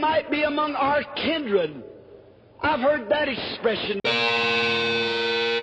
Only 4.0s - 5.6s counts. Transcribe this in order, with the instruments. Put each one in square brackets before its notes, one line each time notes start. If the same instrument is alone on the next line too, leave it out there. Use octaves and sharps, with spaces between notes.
[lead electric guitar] A#4 D5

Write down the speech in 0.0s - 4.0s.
might be among our kindred. I've heard that expression